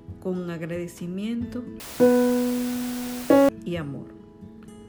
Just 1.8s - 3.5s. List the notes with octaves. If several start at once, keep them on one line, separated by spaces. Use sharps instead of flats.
B3
C#4